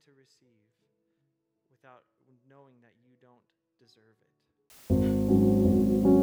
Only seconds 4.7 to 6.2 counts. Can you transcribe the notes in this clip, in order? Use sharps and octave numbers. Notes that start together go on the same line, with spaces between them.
G#1
G#2 F#3 C#4
G#1
F#3 C#4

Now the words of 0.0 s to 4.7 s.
to receive without knowing that you don't deserve it.